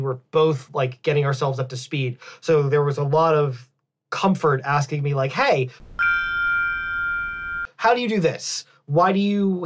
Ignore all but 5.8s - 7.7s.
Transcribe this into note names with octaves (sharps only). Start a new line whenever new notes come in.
F6 G6 D7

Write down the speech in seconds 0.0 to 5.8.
were both like getting ourselves up to speed. So there was a lot of comfort asking me, like, hey,